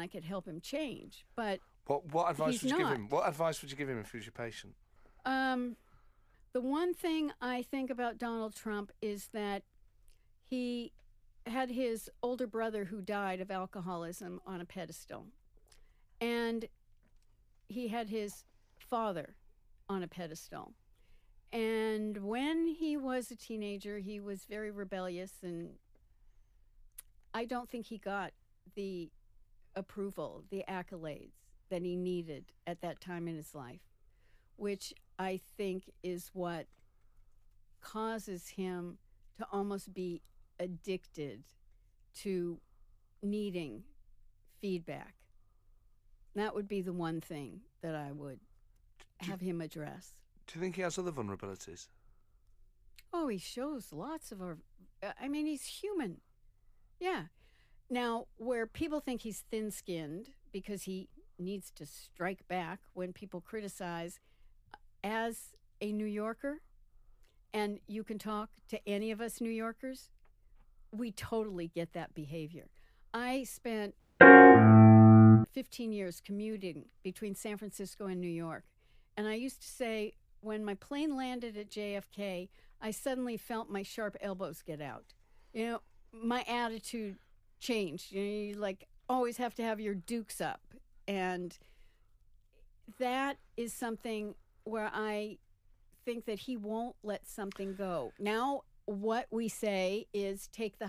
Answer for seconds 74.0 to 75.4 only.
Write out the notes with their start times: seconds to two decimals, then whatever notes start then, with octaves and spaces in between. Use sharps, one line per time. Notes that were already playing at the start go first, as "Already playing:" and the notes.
74.21 C#4 F4 F#4 A#4 C5
74.54 A2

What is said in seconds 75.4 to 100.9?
15 years commuting between San Francisco and New York. And I used to say, when my plane landed at JFK, I suddenly felt my sharp elbows get out. You know, my attitude changed. You know, you like always have to have your dukes up. And that is something where I think that he won't let something go. Now, what we say is take the